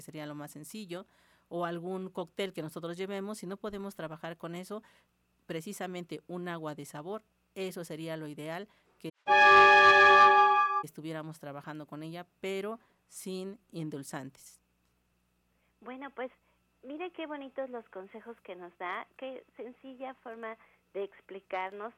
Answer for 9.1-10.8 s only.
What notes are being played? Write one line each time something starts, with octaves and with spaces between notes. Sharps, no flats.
G4 D5 G#5 D6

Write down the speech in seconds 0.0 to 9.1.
sería lo más sencillo, o algún cóctel que nosotros llevemos, si no podemos trabajar con eso, precisamente un agua de sabor eso sería lo ideal, que